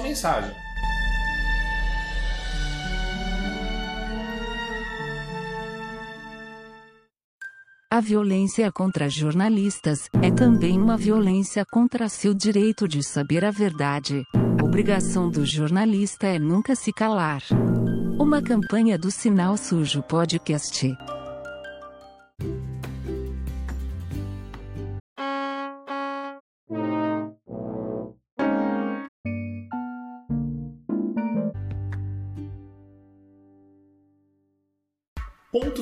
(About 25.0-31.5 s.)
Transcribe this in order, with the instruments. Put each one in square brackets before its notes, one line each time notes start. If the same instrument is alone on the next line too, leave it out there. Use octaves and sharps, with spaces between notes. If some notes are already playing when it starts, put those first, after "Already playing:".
[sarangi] C#4
C#4
[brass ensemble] A2 C3 D#4
B1 A2
[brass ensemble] G#3 A#3 C4 [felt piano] C#4 D#4
[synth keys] G2 A#3 D5 C#7 D#7
B3 F#5 A5 F6
B1 D3 A#3
G#3 A#3 C4 D4 E4 F4
A3 A#3 D5 A#5 F#6 D7
E3 G#3 A3 A#4 C5 D5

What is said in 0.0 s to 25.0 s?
mensagem. A violência contra jornalistas é também uma violência contra seu direito de saber a verdade. A obrigação do jornalista é nunca se calar. Uma campanha do Sinal Sujo Podcast.